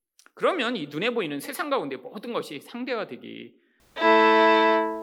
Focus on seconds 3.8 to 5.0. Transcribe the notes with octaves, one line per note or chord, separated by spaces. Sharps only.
A3 E4